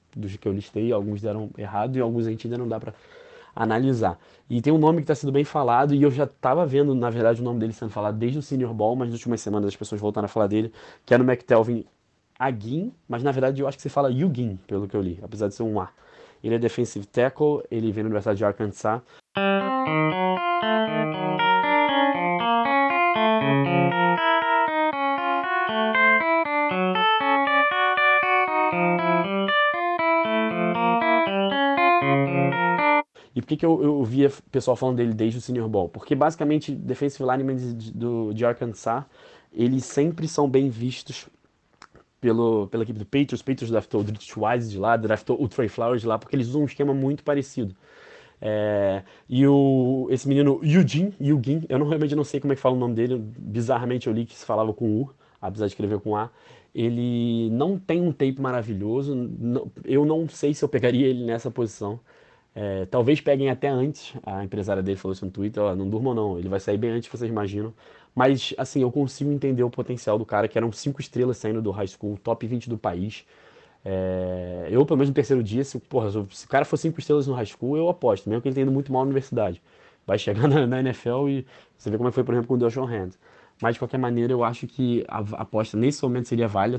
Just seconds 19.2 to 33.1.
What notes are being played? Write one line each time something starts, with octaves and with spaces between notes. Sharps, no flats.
G3
C4
D#3
F#3
F4
A3
D#3
F#3
A#4
D4
C#4
F3
A#3
C#4
F4
A3
C#3
F3
A#4
E4
A#4
D#4
C#4
F4
F#4
A3
C5
E4
D4
F#3
A4
C#4
D5
F#4
D5
F#4
D#4
F3
E4
G3
D5
F4
E4
A3
F3
A#3
E4
G3
C#4
F4
C#3
F3
A#4
D4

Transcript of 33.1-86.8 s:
E por que, que eu, eu via pessoal falando dele desde o Senior Ball? Porque basicamente, defensive linemen de, de, de Arkansas, eles sempre são bem vistos pelo, pela equipe do Patriots. O Patriots draftou o Dritch Wise de lá, draftou o Trey Flowers de lá, porque eles usam um esquema muito parecido. É, e o, esse menino Eugene, Eugene, eu não, realmente não sei como é que fala o nome dele, bizarramente eu li que se falava com U, apesar de escrever com A. Ele não tem um tape maravilhoso, não, eu não sei se eu pegaria ele nessa posição. É, talvez peguem até antes, a empresária dele falou isso no Twitter, ó, não durmam não, ele vai sair bem antes, vocês imaginam. Mas, assim, eu consigo entender o potencial do cara, que eram cinco estrelas saindo do high school, top 20 do país. É, eu, pelo menos no terceiro dia, se, porra, se o cara for cinco estrelas no high school, eu aposto, mesmo que ele tenha ido muito mal na universidade. Vai chegar na, na NFL e você vê como é foi, por exemplo, com o Delshon Hand. Mas, de qualquer maneira, eu acho que a, a aposta nesse momento seria válida.